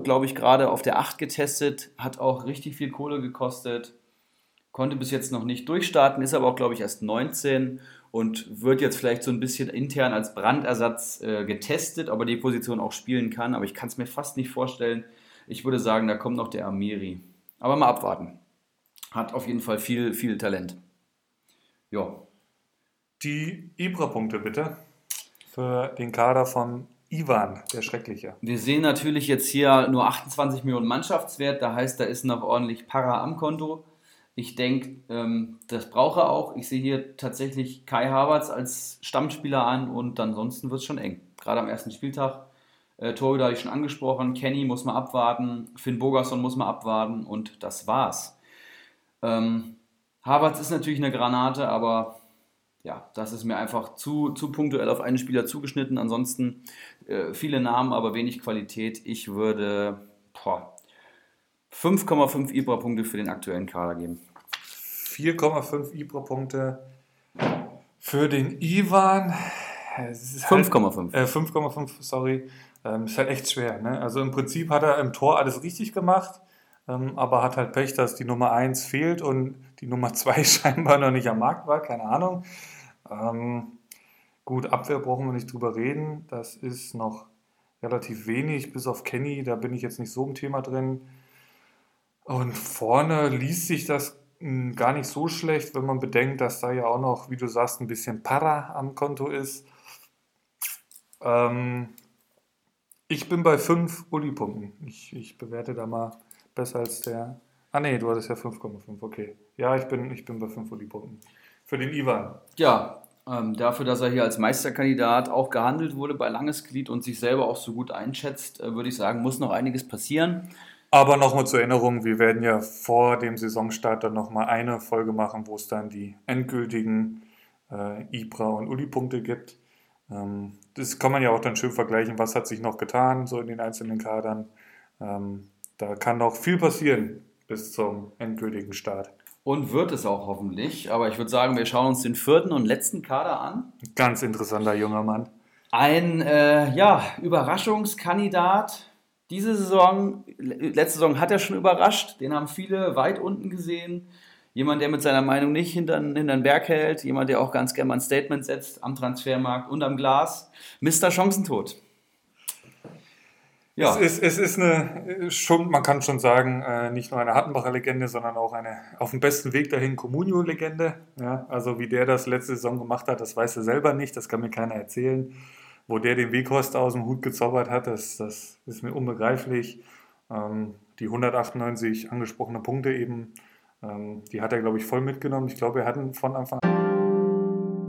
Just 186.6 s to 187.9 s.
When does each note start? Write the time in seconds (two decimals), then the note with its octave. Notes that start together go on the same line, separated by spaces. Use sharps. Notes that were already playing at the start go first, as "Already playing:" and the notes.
186.62 F3 G3 C4 D4 G4 D5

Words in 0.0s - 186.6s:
glaub ich, gerade auf der 8 getestet, hat auch richtig viel Kohle gekostet, konnte bis jetzt noch nicht durchstarten, ist aber auch, glaube ich, erst 19 und wird jetzt vielleicht so ein bisschen intern als Brandersatz äh, getestet, aber die Position auch spielen kann. Aber ich kann es mir fast nicht vorstellen. Ich würde sagen, da kommt noch der Amiri. Aber mal abwarten. Hat auf jeden Fall viel, viel Talent. Ja. Die Ibra-Punkte bitte für den Kader von Ivan, der Schreckliche. Wir sehen natürlich jetzt hier nur 28 Millionen Mannschaftswert. Da heißt, da ist noch ordentlich Para am Konto. Ich denke, ähm, das braucht er auch. Ich sehe hier tatsächlich Kai Havertz als Stammspieler an und ansonsten wird es schon eng. Gerade am ersten Spieltag. Äh, Torhüter habe ich schon angesprochen. Kenny muss man abwarten. Finn Bogerson muss man abwarten und das war's. Ähm, Havertz ist natürlich eine Granate, aber ja, das ist mir einfach zu, zu punktuell auf einen Spieler zugeschnitten. Ansonsten äh, viele Namen, aber wenig Qualität. Ich würde boah, 5,5 Ibra-Punkte für den aktuellen Kader geben. 4,5 Ibra-Punkte für den Ivan. 5,5. Halt, äh, 5,5, sorry. Ähm, ist halt echt schwer. Ne? Also im Prinzip hat er im Tor alles richtig gemacht, aber hat halt Pech, dass die Nummer 1 fehlt und die Nummer 2 scheinbar noch nicht am Markt war, keine Ahnung. Ähm, gut, Abwehr brauchen wir nicht drüber reden. Das ist noch relativ wenig, bis auf Kenny, da bin ich jetzt nicht so im Thema drin. Und vorne liest sich das hm, gar nicht so schlecht, wenn man bedenkt, dass da ja auch noch, wie du sagst, ein bisschen Para am Konto ist. Ähm, ich bin bei 5 Uli-Punkten. Ich, ich bewerte da mal besser als der. Ah nee, du hattest ja 5,5, okay. Ja, ich bin, ich bin bei 5 Uli-Punkten. Für den Ivan. Ja, ähm, dafür, dass er hier als Meisterkandidat auch gehandelt wurde bei Langesglied und sich selber auch so gut einschätzt, äh, würde ich sagen, muss noch einiges passieren. Aber nochmal zur Erinnerung, wir werden ja vor dem Saisonstart dann nochmal eine Folge machen, wo es dann die endgültigen äh, Ibra- und Uli-Punkte gibt. Ähm, das kann man ja auch dann schön vergleichen, was hat sich noch getan, so in den einzelnen Kadern. Ähm, da kann noch viel passieren bis zum endgültigen Start. Und wird es auch hoffentlich. Aber ich würde sagen, wir schauen uns den vierten und letzten Kader an. Ganz interessanter junger Mann. Ein äh, ja, Überraschungskandidat. Diese Saison, letzte Saison hat er schon überrascht. Den haben viele weit unten gesehen. Jemand, der mit seiner Meinung nicht hinter, den Berg hält. Jemand, der auch ganz gerne mal ein Statement setzt am Transfermarkt und am Glas. Mr. Chancentod. Ja. Es ist, es ist eine, schon, man kann schon sagen, äh, nicht nur eine Hattenbacher Legende, sondern auch eine auf dem besten Weg dahin Comunio-Legende. Ja, also wie der das letzte Saison gemacht hat, das weiß er selber nicht, das kann mir keiner erzählen. Wo der den Weghorst aus dem Hut gezaubert hat, das, das ist mir unbegreiflich. Ähm, die 198 angesprochene Punkte eben, ähm, die hat er, glaube ich, voll mitgenommen. Ich glaube, er hat ihn von Anfang